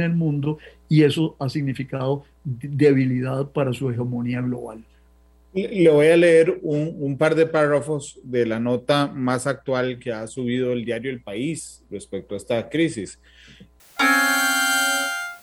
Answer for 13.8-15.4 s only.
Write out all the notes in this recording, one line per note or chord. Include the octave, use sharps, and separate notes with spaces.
C4 C#4 F5 G5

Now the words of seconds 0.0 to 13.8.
el mundo y eso ha significado debilidad para su hegemonía global. Le voy a leer un, par de párrafos de la nota más actual que ha subido el diario El País respecto a esta crisis.